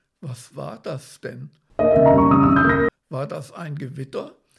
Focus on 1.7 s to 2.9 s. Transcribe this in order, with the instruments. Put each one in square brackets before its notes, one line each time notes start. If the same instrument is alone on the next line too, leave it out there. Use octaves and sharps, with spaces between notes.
[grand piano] A#3 D#5
C#3 E5
A#5
G3 C#6
C#3 D#6
C#3 E6
G6
A#3
A#6